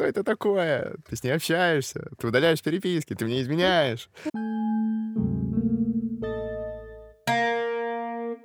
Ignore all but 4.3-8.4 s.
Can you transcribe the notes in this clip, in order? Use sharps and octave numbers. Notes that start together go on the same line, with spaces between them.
A3 G#5 G6
D2 G2 C3 F#3 G#3 A3
A3 A#3
A1 A4 D#5 A6
A#3